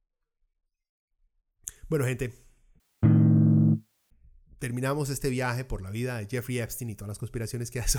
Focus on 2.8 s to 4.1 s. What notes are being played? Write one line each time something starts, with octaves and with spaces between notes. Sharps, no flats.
A2 D#3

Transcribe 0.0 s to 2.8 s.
Bueno, gente,